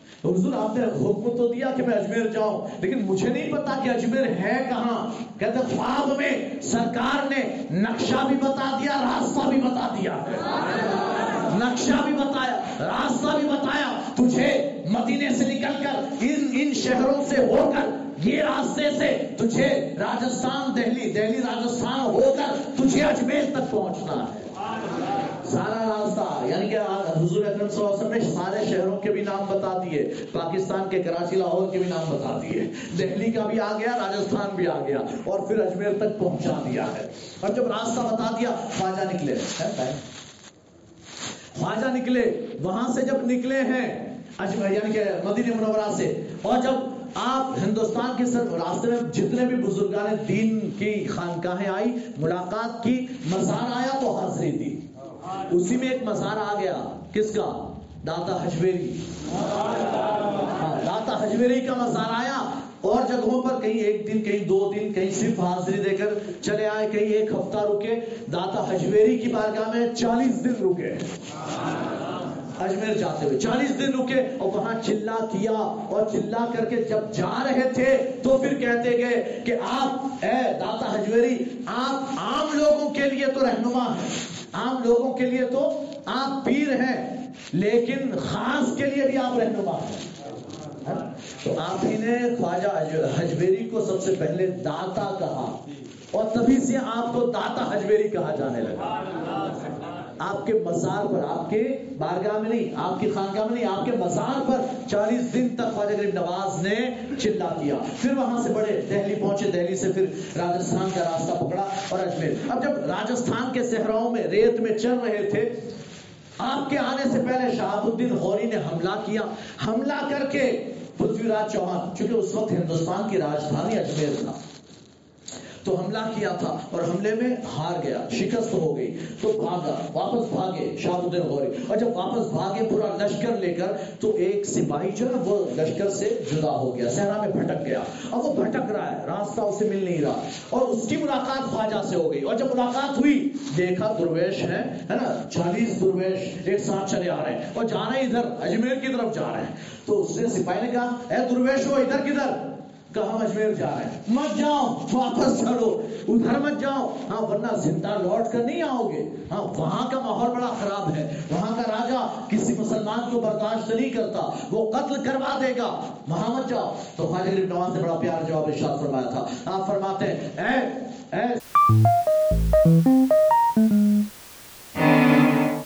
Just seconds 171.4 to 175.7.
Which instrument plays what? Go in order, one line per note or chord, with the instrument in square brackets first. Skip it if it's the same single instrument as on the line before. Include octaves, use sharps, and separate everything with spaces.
[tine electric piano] D6
A2
F5
D#5
A1
D#5
E3
C4
D#5
A#5
A3
G#3
[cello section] D3 D#3 B3 C#4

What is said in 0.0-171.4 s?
حضور آپ نے حکم تو دیا کہ میں اجمیر جاؤں، لیکن مجھے نہیں پتا کہ اجمیر ہے کہاں۔ کہتے خواب میں سرکار نے نقشہ بھی بتا دیا، راستہ بھی بتا دیا۔ نقشہ بھی بتایا، راستہ بھی بتایا۔ تجھے مدینے سے نکل کر، ان ان شہروں سے ہو کر، یہ راستے سے تجھے راجستھان دہلی دہلی راجستھان ہو کر تجھے اجمیر تک پہنچنا ہے۔ سارا راستہ یعنی کہ حضور اکرم صلی اللہ علیہ وسلم نے سارے شہروں کے بھی نام بتا دیے، پاکستان کے، کراچی، لاہور کے بھی نام بتا دیے، دہلی کا بھی آ گیا، راجستھان بھی آ گیا، اور پھر اجمیر تک پہنچا دیا ہے۔ اور جب راستہ بتا دیا، خواجہ نکلے خواجہ نکلے، وہاں سے جب نکلے ہیں، اجمیر یعنی کہ مدینہ منورہ سے، اور جب آپ ہندوستان کے سر راستے میں جتنے بھی بزرگان دین کی خانقاہیں آئی ملاقات کی مزار آیا تو حاضری دی۔ اسی میں ایک مزار آ گیا۔ کس کا؟ داتا حجویری ہاں، داتا حجویری کا مزار آیا۔ اور جگہوں پر کہیں ایک دن کہیں دو دن کہیں صرف حاضری دے کر چلے آئے کہیں ایک ہفتہ رکے۔ داتا حجویری کی بارگاہ میں چالیس دن رکے۔ اجمیر جاتے ہوئے چالیس دن رکے اور وہاں چلا کیا۔ اور چلا کر کے جب جا رہے تھے تو پھر کہتے گئے کہ آپ اے داتا حجویری آپ عام لوگوں کے لیے تو رہنما ہیں۔ عام لوگوں کے لیے تو آپ پیر ہیں، لیکن خاص کے لیے بھی آپ رہنما ہیں۔ تو آپ ہی نے خواجہ حجبیری کو سب سے پہلے داتا کہا اور تبھی سے آپ کو داتا حجبیری کہا جانے لگا۔ آپ کے مزار پر، آپ کے بارگاہ میں نہیں، آپ کی خانقاہ میں نہیں، آپ کے مزار پر چالیس دن تک خواجہ غریب نواز نے چلا کیا۔ پھر وہاں سے بڑے دہلی پہنچے، دہلی سے پھر راجستھان کا راستہ پکڑا اور اجمیر۔ اب جب راجستھان کے صحراؤں میں ریت میں چل رہے تھے، آپ کے آنے سے پہلے شہاب الدین غوری نے حملہ کیا۔ حملہ کر کے پرتھوی راج چوہان، چونکہ اس وقت ہندوستان کی راجدھانی اجمیر تھا۔ تو حملہ کیا تھا اور حملے میں ہار گیا، شکست ہو گئی۔ تو بھاگا، واپس بھاگے شاہ الدین غوری۔ اور جب واپس بھاگے پورا لشکر لے کر، تو ایک سپاہی جو ہے وہ لشکر سے جدا ہو گیا، صحرا میں بھٹک گیا۔ اور وہ بھٹک رہا ہے، راستہ اسے مل نہیں رہا۔ اور اس کی ملاقات خواجہ سے ہو گئی۔ اور جب ملاقات ہوئی، دیکھا درویش ہے ہے نا؟ چالیس درویش ایک ساتھ چلے آ رہے ہیں۔ اور جا رہے ہیں ادھر، اجمیر کی طرف جا رہے ہیں۔ تو اس نے سپاہی نے کہا، اے درویش ہو، ادھر کدھر؟ کہاں اجمیر جا رہے ہیں؟ مت جاؤ، واپس چلو ادھر مت جاؤ۔ ہاں ورنہ زندہ لوٹ کر نہیں آؤ گے۔ ہاں وہاں کا ماحول بڑا خراب ہے۔ وہاں کا راجا کسی مسلمان کو برداشت نہیں کرتا۔ وہ قتل کروا دے گا۔ وہاں مت جاؤ۔ تو خواجہ غریب نواز نے بڑا پیار جواب ارشاد فرمایا تھا۔ آپ فرماتے ہیں، اے اے